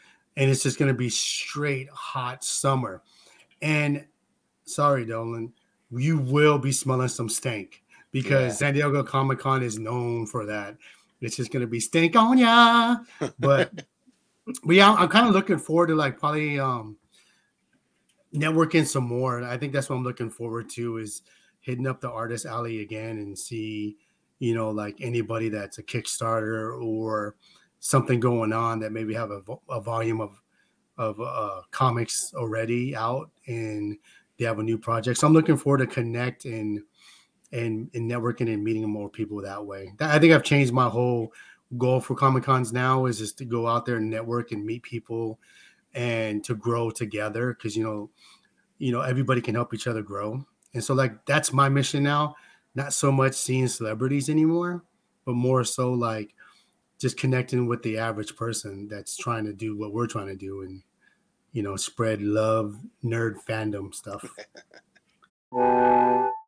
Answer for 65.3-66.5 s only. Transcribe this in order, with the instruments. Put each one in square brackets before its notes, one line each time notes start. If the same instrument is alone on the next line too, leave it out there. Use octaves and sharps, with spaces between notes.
[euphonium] B2 [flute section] G4 B4 G#5 [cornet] A5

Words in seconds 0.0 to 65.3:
and it's just going to be straight hot summer. And sorry, Dolan, you will be smelling some stank because Yeah. San Diego Comic Con is known for that. It's just going to be stink on ya, but but yeah, I'm kind of looking forward to like probably um networking some more. I think that's what I'm looking forward to is hitting up the artist alley again and see, you know, like anybody that's a Kickstarter or something going on that maybe have a, vo- a volume of of uh, comics already out and they have a new project. So I'm looking forward to connect and and and networking and meeting more people that way. I think I've changed my whole goal for Comic Cons now is just to go out there and network and meet people and to grow together because you know you know everybody can help each other grow. And so like that's my mission now. Not so much seeing celebrities anymore but more so like just connecting with the average person that's trying to do what we're trying to do and you know spread love nerd fandom stuff